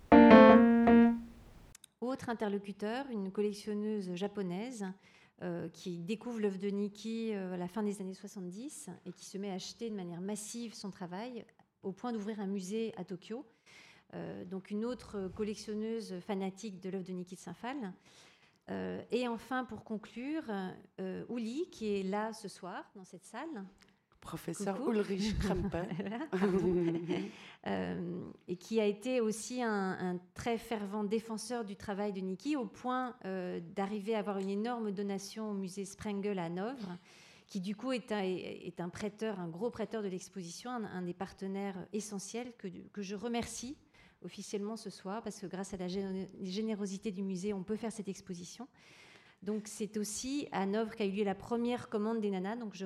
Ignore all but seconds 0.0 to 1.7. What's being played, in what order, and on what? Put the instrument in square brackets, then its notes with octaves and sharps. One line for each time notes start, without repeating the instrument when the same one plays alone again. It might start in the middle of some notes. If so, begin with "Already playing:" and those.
[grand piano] A#3 D4
A3 C4
A#3
A#3